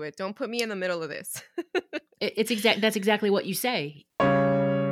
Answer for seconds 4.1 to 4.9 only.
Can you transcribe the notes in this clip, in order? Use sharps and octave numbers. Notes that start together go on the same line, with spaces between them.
C#3 G3 C#5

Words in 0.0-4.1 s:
it. Don't put me in the middle of this." It's exact. That's exactly what you say.